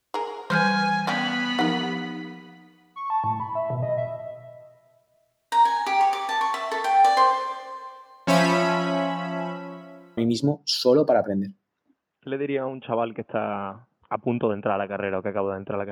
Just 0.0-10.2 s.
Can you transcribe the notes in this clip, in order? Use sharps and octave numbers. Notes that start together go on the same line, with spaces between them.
G#4 A#4
E3 G3 B4 C5 G#5 F6 G6
B3 C#4 D4 G4 F5 B5
F3 A#3 D#4 G4 F#5
C#6
A5
A2
B5
E5
B2
D#5
E5
A#5
G#5
G4
C#5
D6
A5
C#6
E5
A4
G5
D5
C5
F3 C#4 E5 B5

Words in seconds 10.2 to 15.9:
mí mismo solo para aprender. ¿Qué le diría a un chaval que está a punto de entrar a la carrera o que acaba de entrar a la